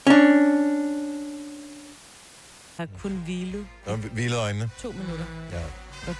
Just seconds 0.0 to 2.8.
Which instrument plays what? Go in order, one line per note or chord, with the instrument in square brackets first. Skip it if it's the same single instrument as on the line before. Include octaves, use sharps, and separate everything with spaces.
[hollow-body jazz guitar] C#4 D4